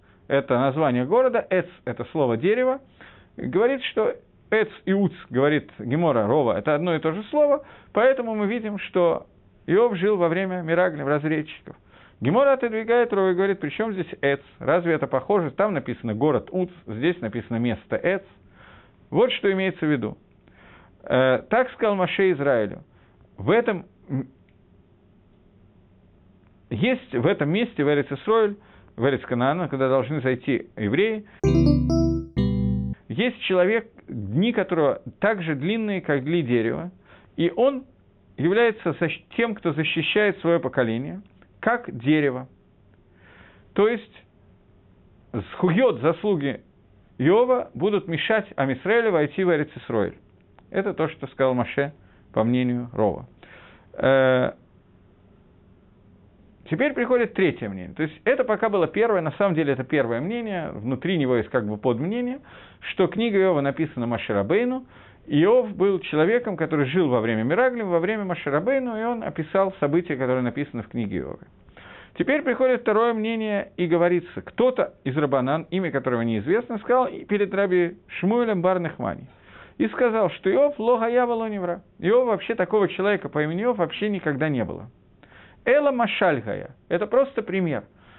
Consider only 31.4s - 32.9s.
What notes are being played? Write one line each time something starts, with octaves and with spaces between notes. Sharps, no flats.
C#2 C#3 E3 B3 G4
E4
D4
E4
C#2 B2 G3 B3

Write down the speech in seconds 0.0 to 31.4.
это название города, эц– это слово дерево. Говорит, что эц и уц, говорит Гемора Рова, это одно и то же слово, поэтому мы видим, что Иов жил во время Мираглим, разведчиков. Гемора отодвигает Рова и говорит, при чем здесь Эц? Разве это похоже? Там написано город Уц, здесь написано место Эц. Вот что имеется в виду. Э, так сказал Маше Израилю. В этом есть в этом месте, в Эрицесройль, в Эрицканаана, когда должны зайти евреи,